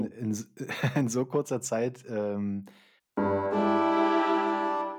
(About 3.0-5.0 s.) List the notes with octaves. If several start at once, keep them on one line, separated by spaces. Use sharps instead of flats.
G2 E4
G3 G#3 D4 E4 G4 D5